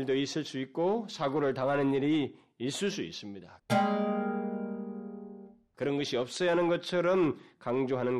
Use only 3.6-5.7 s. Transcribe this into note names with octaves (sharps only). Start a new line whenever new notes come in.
G3 G#3 A#3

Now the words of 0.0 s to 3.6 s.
일도 있을 수 있고 사고를 당하는 일이 있을 수 있습니다.